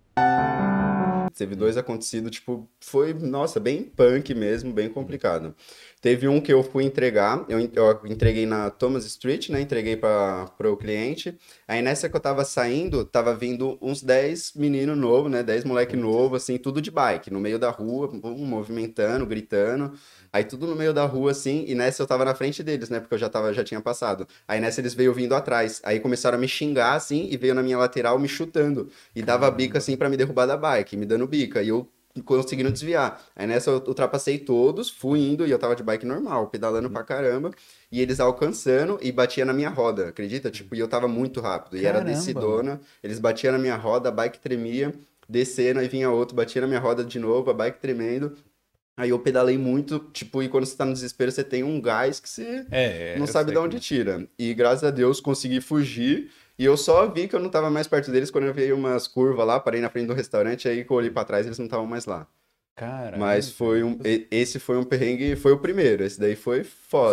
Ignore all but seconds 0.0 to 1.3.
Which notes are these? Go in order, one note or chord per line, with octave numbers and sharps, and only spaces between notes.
C3 F#5 A5
D2
G3
D2
F#3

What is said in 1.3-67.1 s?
Teve dois acontecidos, tipo, foi, nossa, bem punk mesmo, bem complicado. Teve um que eu fui entregar, eu, eu entreguei na Thomas Street, né? Entreguei para o cliente. Aí nessa que eu tava saindo, tava vindo uns 10 meninos novos, né? 10 moleque novo, assim, tudo de bike, no meio da rua, um, movimentando, gritando. Aí tudo no meio da rua, assim, e nessa eu tava na frente deles, né? Porque eu já, tava, já tinha passado. Aí nessa eles veio vindo atrás. Aí começaram a me xingar, assim, e veio na minha lateral me chutando. E dava bica, assim, para me derrubar da bike, me dando bica. E eu conseguindo desviar. Aí nessa eu ultrapassei todos, fui indo e eu tava de bike normal, pedalando pra caramba, e eles alcançando e batia na minha roda, acredita? Tipo, e eu tava muito rápido, e era descidona, eles batiam na minha roda, a bike tremia, descendo, aí vinha outro, batia na minha roda de novo, a bike tremendo. Aí eu pedalei muito, tipo, e quando você tá no desespero, você tem um gás que você É, não sabe de onde é. tira. E graças a Deus consegui fugir. E eu só vi que eu não tava mais perto deles quando eu vi umas curvas lá, parei na frente do restaurante, aí que eu olhei pra trás eles não estavam mais lá. Cara, Mas foi um. e- Esse foi um perrengue, foi o primeiro. Esse daí foi foda.